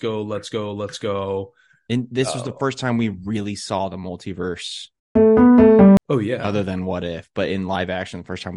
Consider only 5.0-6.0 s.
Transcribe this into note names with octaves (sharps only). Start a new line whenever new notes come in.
A3
B3
A3
G3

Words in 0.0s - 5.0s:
go, let's go, let's go. And this was the Oh. first time we really saw the multiverse